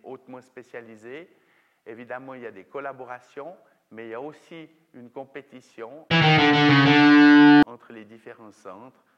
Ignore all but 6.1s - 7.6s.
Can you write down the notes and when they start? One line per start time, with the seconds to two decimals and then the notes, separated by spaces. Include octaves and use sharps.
6.11 E3
6.21 D#3
6.38 D3
6.53 D3
6.69 C#3
6.86 D3